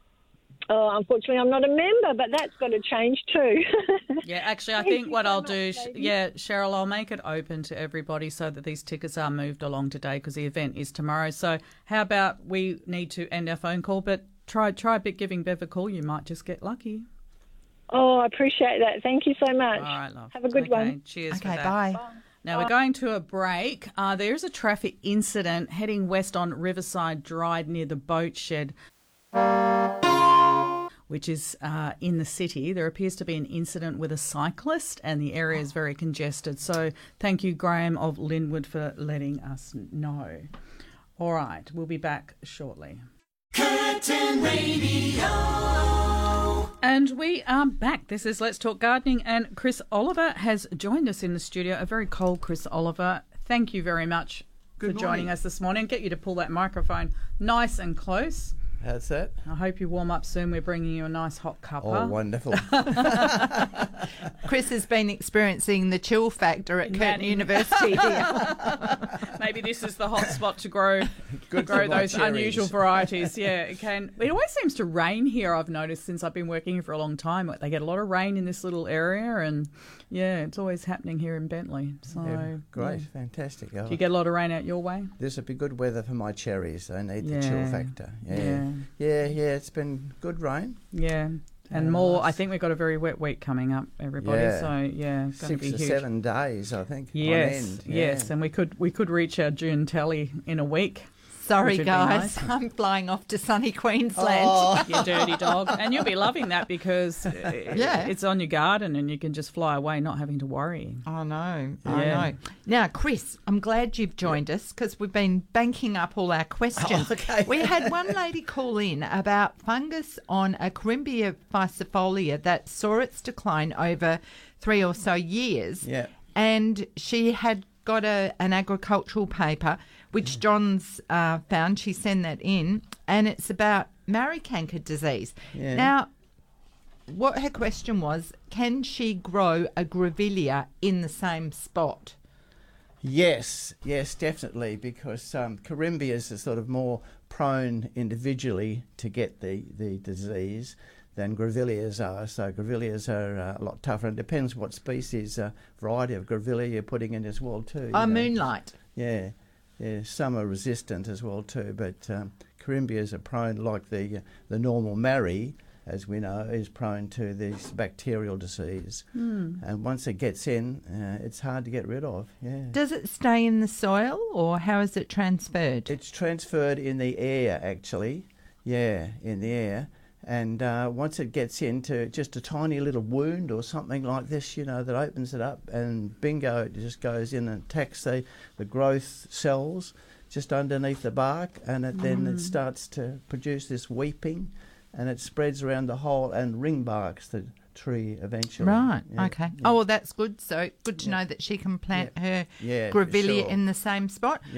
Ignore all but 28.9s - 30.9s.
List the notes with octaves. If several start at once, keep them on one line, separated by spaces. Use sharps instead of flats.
G3 A#3
C#3 F4